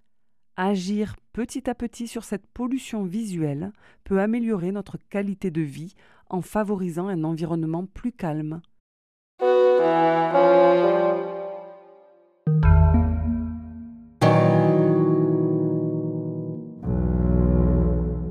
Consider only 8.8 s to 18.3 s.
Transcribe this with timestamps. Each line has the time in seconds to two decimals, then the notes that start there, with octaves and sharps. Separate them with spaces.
9.41 B3 F#4
9.82 E3
10.34 F3 C#4
10.83 G3
12.47 D#3
12.63 G#1 E2
12.94 A#3
14.21 A#2 D#3 E3 F#3
16.81 B1 E2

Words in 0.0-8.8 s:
Agir petit à petit sur cette pollution visuelle peut améliorer notre qualité de vie en favorisant un environnement plus calme,